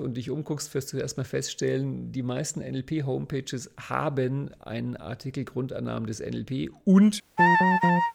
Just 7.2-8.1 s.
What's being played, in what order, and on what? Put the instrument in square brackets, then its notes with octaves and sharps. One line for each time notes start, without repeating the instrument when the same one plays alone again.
[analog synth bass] F3 [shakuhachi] A5
[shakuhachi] A#5
A5
[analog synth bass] F#3 [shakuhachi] A#5
[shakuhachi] A5
[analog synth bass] F3 [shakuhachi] A#5
[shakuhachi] A5
A#5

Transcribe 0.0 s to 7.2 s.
und dich umguckst, wirst du erstmal feststellen, die meisten NLP-Homepages haben einen Artikel Grundannahmen des NLP und